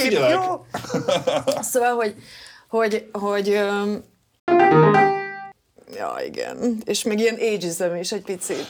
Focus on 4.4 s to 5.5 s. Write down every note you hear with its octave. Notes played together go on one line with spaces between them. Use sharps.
F4
G4
D#3
G#3
G4